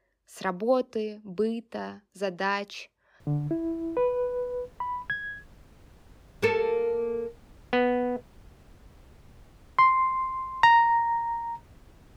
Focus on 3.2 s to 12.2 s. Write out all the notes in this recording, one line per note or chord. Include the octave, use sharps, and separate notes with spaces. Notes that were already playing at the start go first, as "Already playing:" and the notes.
D3
E4
B4
B5
G#6
A#3 A4
B3
C6
A#5